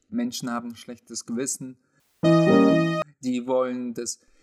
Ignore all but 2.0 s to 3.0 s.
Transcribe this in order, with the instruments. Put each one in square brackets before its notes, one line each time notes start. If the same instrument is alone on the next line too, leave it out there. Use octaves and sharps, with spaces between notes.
[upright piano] E3 [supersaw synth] D#5
[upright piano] G3 A#3 C#4
E3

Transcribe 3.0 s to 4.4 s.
Die wollen das,